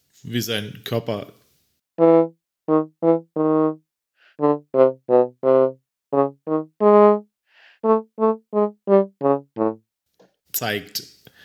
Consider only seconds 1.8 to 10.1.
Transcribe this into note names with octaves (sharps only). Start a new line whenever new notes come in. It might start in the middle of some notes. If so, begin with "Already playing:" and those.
E3
D#3
E3
D#3
D3
C3
B2
C3
C#3
D#3
G#3
A3
A3
G#3
G3
C#3
A2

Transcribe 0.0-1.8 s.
wie sein Körper